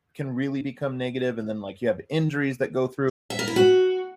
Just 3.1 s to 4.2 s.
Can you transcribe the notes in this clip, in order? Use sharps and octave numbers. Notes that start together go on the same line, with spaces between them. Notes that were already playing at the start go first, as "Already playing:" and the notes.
E5
A#4
E4
F#4